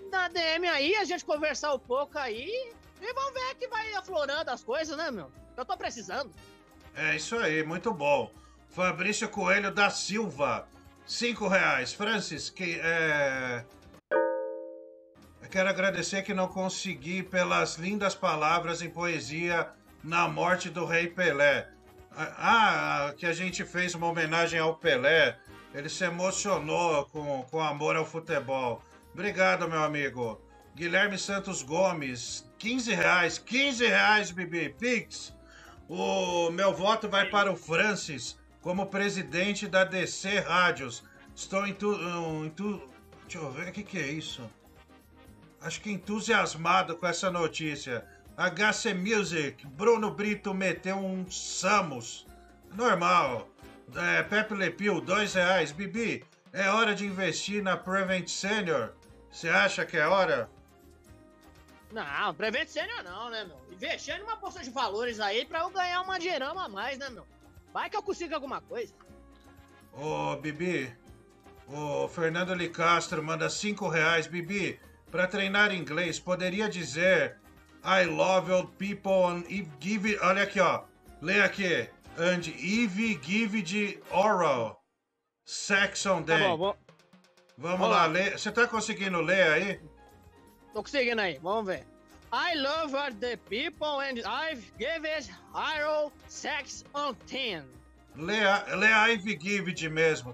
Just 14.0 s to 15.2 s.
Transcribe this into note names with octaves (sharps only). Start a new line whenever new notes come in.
E4 A4 C5 D5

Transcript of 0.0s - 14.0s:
na DM aí, a gente conversar um pouco aí e vamos ver que vai aflorando as coisas, né, meu. Eu tô precisando. É isso aí, muito bom. Fabrício Coelho da Silva, cinco reais. Francis, que é,